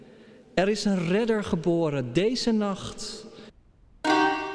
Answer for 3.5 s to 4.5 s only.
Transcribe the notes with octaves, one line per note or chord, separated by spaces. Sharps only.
D#4 F#4 G4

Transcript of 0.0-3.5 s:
Er is een redder geboren deze nacht,